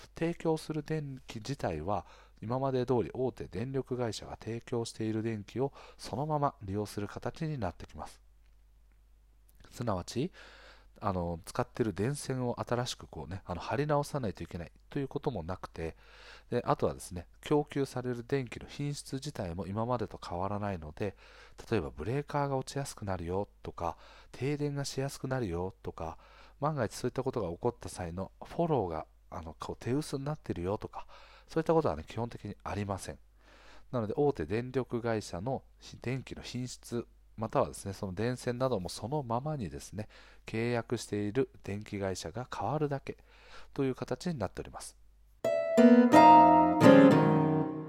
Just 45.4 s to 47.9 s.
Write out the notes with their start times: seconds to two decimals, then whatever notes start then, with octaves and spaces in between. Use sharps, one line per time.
45.44 E5
45.77 A#3 B3
46.12 F2 D#4 E5 F5 A#5
46.81 D#3 F3 G3 G#3 C4 C#4
47.11 F#2 D#3